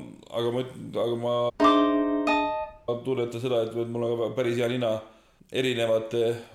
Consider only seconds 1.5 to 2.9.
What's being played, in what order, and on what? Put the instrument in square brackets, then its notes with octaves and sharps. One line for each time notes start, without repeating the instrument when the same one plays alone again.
[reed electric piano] D4 G#4 E5 [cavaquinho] D#4 C5 D6
[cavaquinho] D#5 A5